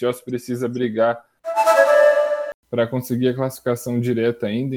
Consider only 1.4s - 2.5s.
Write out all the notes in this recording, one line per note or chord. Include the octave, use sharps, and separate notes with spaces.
E5
A5
E5
C#5
D5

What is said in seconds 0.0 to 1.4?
Chelsea precisa brigar